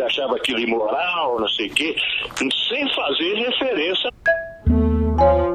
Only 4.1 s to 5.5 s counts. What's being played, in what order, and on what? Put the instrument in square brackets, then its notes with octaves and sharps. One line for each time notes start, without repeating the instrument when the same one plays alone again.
[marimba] E5 G#6
[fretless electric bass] D#2 B3 [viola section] A3
[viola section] F3 F4 [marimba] C#5 G#5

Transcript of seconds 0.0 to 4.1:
achava aquilo imoral, não sei o quê, sem fazer referência